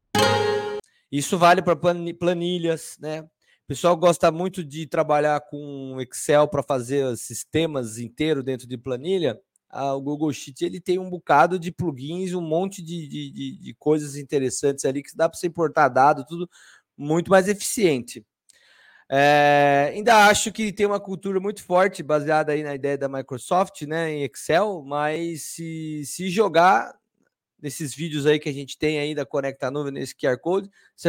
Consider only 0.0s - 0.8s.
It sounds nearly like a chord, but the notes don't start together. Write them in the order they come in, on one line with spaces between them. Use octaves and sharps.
G#4 C5 A#4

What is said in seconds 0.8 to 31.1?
Isso vale para planilhas, né? O pessoal gosta muito de trabalhar com Excel para fazer sistemas inteiros dentro de planilha. Ah, o Google Sheet ele tem um bocado de plugins, um monte de, de, de, de coisas interessantes ali que dá para você importar dado, tudo muito mais eficiente. É, ainda acho que tem uma cultura muito forte, baseada aí na ideia da Microsoft, né, em Excel, mas se, se jogar nesses vídeos aí que a gente tem aí da Conecta Nuvem, nesse QR Code, você